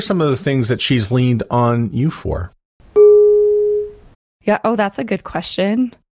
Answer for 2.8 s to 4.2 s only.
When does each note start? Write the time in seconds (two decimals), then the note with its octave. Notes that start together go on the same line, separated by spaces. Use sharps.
2.96 G#4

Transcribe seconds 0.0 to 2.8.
are some of the things that she's leaned on you for?